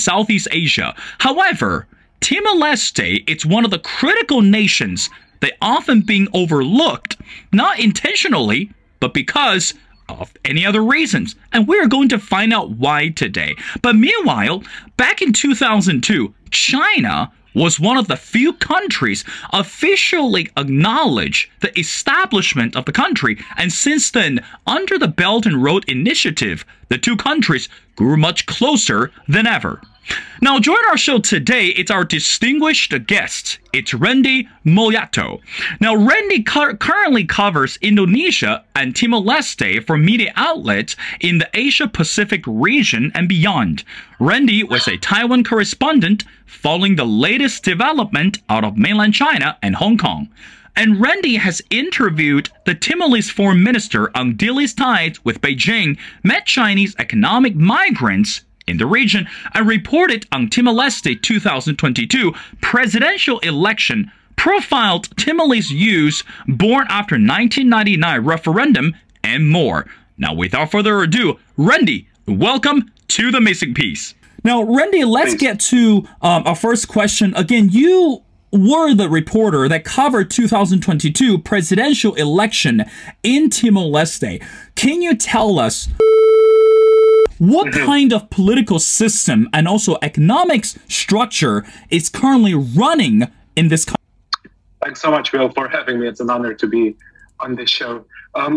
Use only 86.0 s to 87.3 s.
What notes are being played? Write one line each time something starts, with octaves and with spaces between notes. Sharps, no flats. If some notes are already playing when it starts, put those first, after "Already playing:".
Already playing: A4